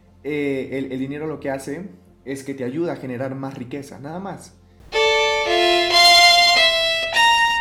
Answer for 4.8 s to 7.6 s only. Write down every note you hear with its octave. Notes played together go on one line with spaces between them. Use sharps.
A4 D5
F4 E5
F5 C6
E5
A#5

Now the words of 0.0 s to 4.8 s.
el, el dinero lo que hace es que te ayuda a generar más riqueza, nada más.